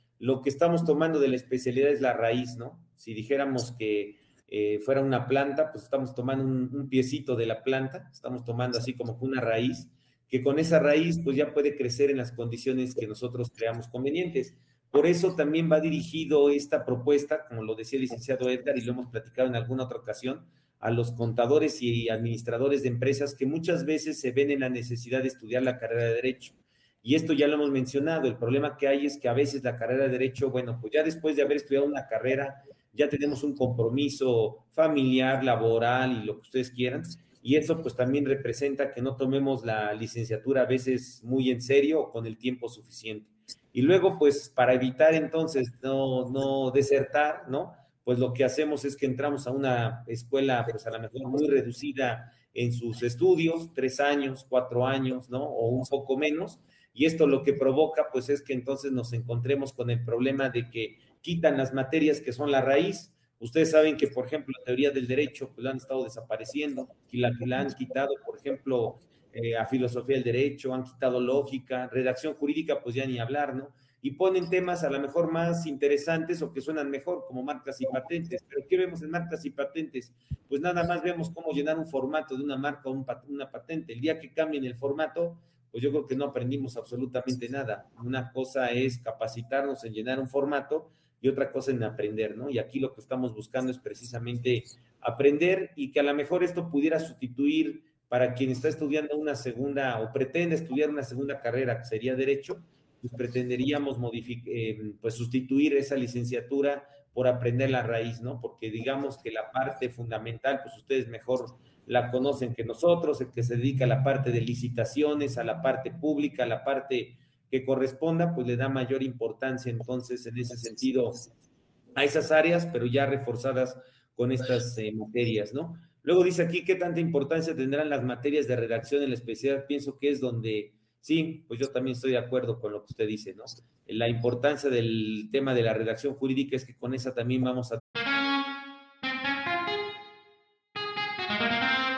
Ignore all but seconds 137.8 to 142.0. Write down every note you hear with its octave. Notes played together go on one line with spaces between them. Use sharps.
A#3
C#4
C4
C#4
F4
G#4
G#4
G#4
F#4
G#3
A#3
A#3
C4